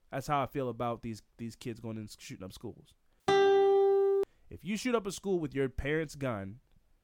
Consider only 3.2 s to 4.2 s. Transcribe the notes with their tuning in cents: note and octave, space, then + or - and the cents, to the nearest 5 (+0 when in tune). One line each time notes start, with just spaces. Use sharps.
G4 +10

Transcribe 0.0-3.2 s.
That's how I feel about these these kids going and shooting up schools.